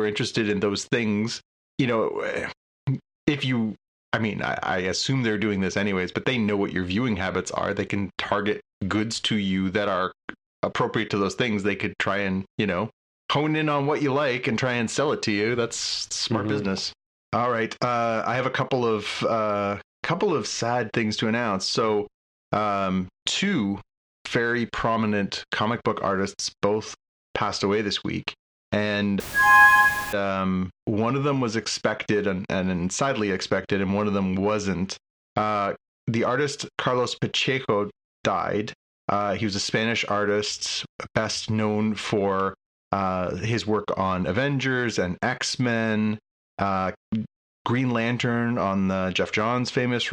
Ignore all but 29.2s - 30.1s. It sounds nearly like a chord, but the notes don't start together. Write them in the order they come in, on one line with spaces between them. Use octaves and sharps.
G#6 C6 G#5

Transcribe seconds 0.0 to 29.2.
are interested in those things you know if you I mean, I, I, assume they're doing this anyways, but they know what your viewing habits are. They can target goods to you that are appropriate to those things. They could try and, you know, hone in on what you like and try and sell it to you. That's smart mm-hmm. business. All right. Uh, I have a couple of uh, couple of sad things to announce. So, um, two very prominent comic book artists both passed away this week and